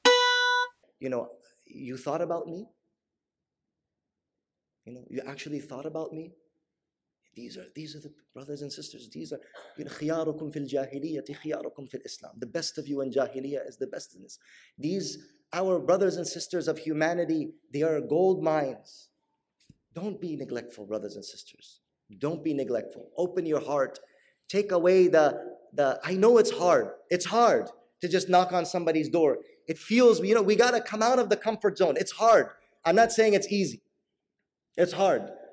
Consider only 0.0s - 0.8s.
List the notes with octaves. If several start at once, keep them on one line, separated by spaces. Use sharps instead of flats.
B4 B5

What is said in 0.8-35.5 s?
you know, you thought about me? You know, you actually thought about me? These are, these are the brothers and sisters. These are, you know, خِيَارُكُمْ فِي الْجَاهِلِيَّةِ خِيَارُكُمْ فِي الْإِسْلَامِ The best of you in Jahiliyyah is the best in this. These, our brothers and sisters of humanity, they are gold mines. Don't be neglectful, brothers and sisters. Don't be neglectful. Open your heart. Take away the, the, I know it's hard. It's hard to just knock on somebody's door. It feels, you know, we got to come out of the comfort zone. It's hard. I'm not saying it's easy. It's hard